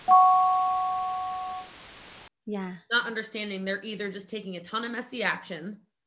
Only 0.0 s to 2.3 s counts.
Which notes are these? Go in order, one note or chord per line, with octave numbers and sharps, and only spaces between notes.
F#5 C#6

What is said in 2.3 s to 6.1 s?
yeah not understanding they're either just taking a ton of messy action